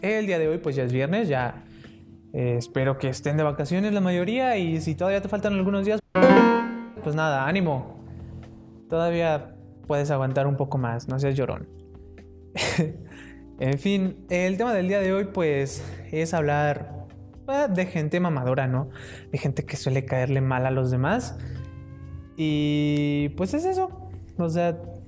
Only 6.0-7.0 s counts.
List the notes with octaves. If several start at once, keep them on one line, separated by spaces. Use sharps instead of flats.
F#3
C4
G3
A#3